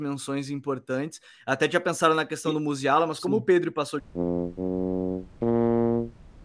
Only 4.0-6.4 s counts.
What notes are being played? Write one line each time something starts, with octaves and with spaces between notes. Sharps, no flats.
F2
F#2
A#2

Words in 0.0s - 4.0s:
menções importantes. Até tinha pensado na questão do Musiala, mas como Sim. o Pedri passou